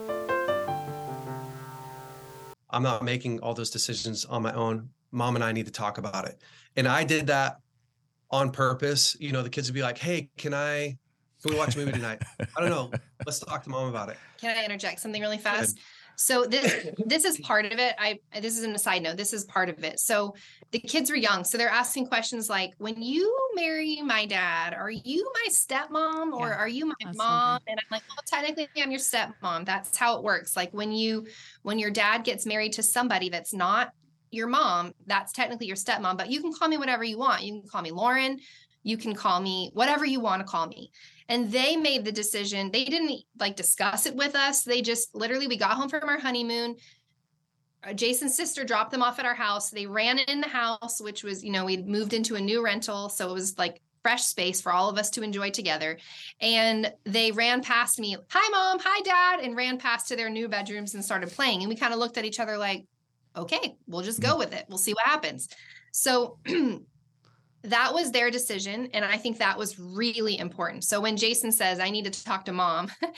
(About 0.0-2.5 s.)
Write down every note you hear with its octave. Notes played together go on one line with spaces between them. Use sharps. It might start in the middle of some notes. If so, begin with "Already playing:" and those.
Already playing: A3
F4 D5
F4 C5
G2 D5
D3 G5
D3
C3
C3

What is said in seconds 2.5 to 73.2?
I'm not making all those decisions on my own. Mom and I need to talk about it. And I did that on purpose. You know, the kids would be like, "Hey, can I? Can we watch a movie tonight? I don't know. Let's talk to mom about it." Can I interject something really fast? So this this is part of it. I this isn't a side note. This is part of it. So the kids were young, so they're asking questions like, "When you marry my dad, are you my stepmom or Yeah, are you my mom?" And I'm like, "Well, technically, I'm your stepmom. That's how it works. Like when you when your dad gets married to somebody that's not your mom, that's technically your stepmom. But you can call me whatever you want. You can call me Lauren. You can call me whatever you want to call me." And they made the decision. They didn't like discuss it with us. They just literally we got home from our honeymoon. Uh, jason's sister dropped them off at our house. They ran in the house which was you know we'd moved into a new rental so it was like fresh space for all of us to enjoy together. And they ran past me hi mom. Hi dad and ran past to their new bedrooms and started playing. And we kind of looked at each other like okay we'll just go with it. We'll see what happens. So that was their decision and i think that was really important so when jason says i need to talk to mom